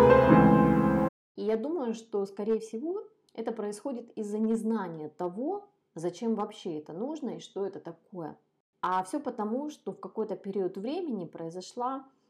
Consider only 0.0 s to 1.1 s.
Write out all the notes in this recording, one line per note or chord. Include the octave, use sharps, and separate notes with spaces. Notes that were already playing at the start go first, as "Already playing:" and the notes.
Already playing: E1 D2 C3 F3 A3 G#4 A#4 B4
C5
C#2 C#3 E3 A3 C4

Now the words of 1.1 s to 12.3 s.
И я думаю, что, скорее всего, это происходит из-за незнания того, зачем вообще это нужно и что это такое. А все потому, что в какой-то период времени произошла